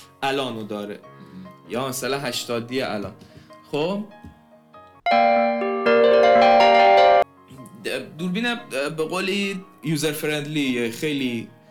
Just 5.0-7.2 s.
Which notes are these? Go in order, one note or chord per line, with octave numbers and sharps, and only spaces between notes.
F5
A#3 D5 G5
A#3
G4
A#3 A#4 D5
C5
G4 D5
C5 F5
A#3
D5 G5
G4 F5 A#5
F5
D5 G5
G4
C5 F5